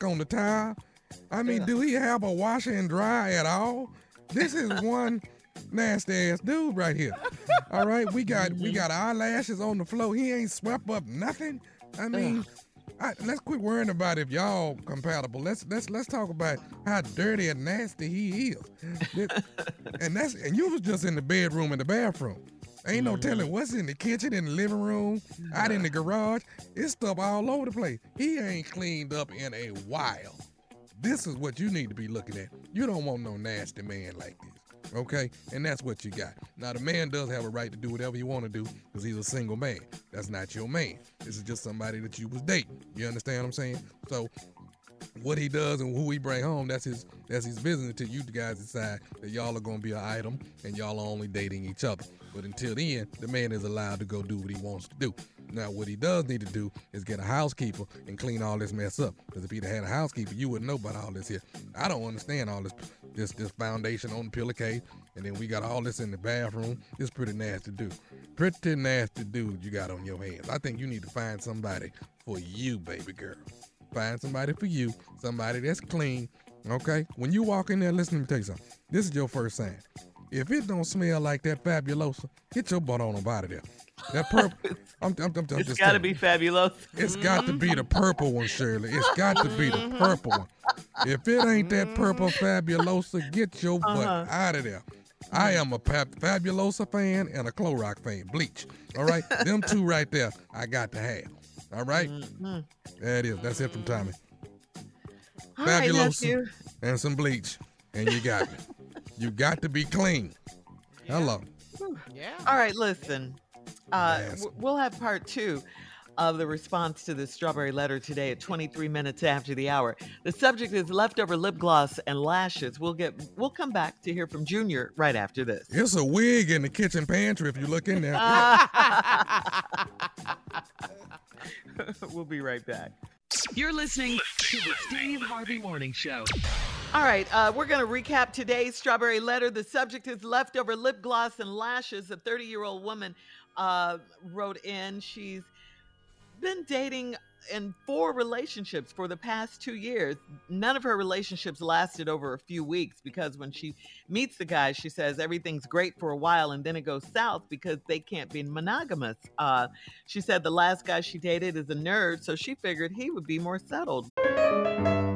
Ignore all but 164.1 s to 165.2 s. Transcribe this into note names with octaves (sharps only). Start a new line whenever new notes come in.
C5
C#4 C#5
D#5
D5
G#3
E5
G2
E5